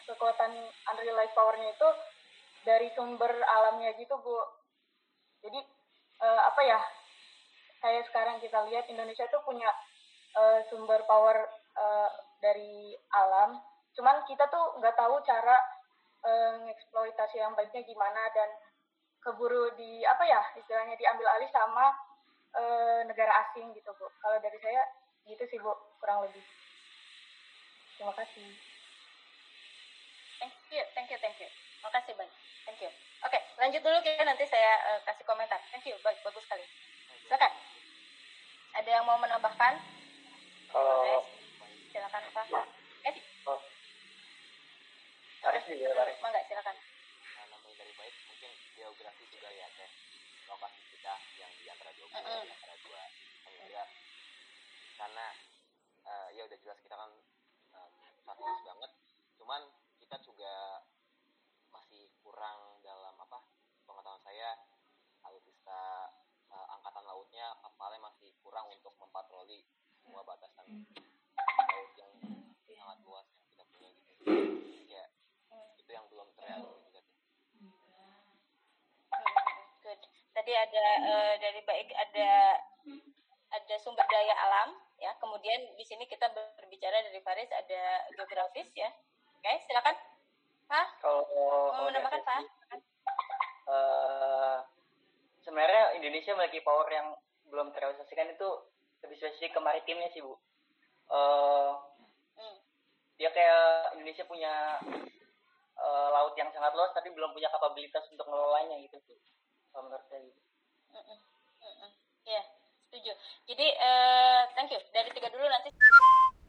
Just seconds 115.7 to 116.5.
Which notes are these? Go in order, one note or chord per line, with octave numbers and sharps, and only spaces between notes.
A6
F6
C6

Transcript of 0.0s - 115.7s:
kekuatan unrealized powernya itu dari sumber alamnya gitu bu. Jadi eh, apa ya kayak sekarang kita lihat Indonesia itu punya eh, sumber power eh, dari alam. Cuman kita tuh nggak tahu cara eh, ngeksploitasi yang baiknya gimana dan keburu di apa ya istilahnya diambil alih sama eh, negara asing gitu bu. Kalau dari saya gitu sih bu kurang lebih. Terima kasih. Thank you, thank you, thank you. Makasih banyak. Thank you. Oke, lanjut dulu kita nanti saya eh, kasih komentar. Thank you. Baik, bagus sekali. Silakan. Ada yang mau menambahkan? Kalau. Silakan Pak. Eh, Aris juga Aris. Mangga, silakan. Nah, namanya dari baik mungkin geografi juga ya teh lokasi kita yang di antara dua di antara dua samudra karena eh, ya udah jelas kita kan um, strategis banget cuman kita juga masih kurang dalam apa pengetahuan saya alutsista eh, angkatan lautnya kapalnya masih kurang untuk mempatroli semua batasan laut yang sangat luas yang kita punya gitu ya itu yang belum terrealisasi. Hmm, Good. Tadi ada eh, dari baik ada ada sumber daya alam ya. Kemudian di sini kita berbicara dari Faris ada geografis ya. Oke, silakan. Pak, Kalau mau menambahkan Pak? eh sebenarnya Indonesia memiliki power yang belum terrealisasikan itu lebih spesifik ke maritimnya sih bu. Eh Hmm. dia kayak Indonesia punya eh, laut yang sangat luas tapi belum punya kapabilitas untuk mengelolanya gitu sih. Kalau menurut saya gitu. Ya, setuju. Jadi, eh, thank you. Dari tiga dulu nanti